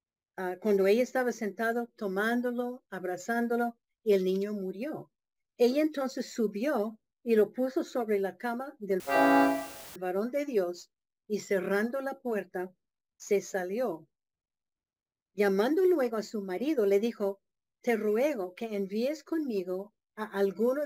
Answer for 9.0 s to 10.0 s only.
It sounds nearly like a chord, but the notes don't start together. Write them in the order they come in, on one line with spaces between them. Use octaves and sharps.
C#3 G4 E3 C#4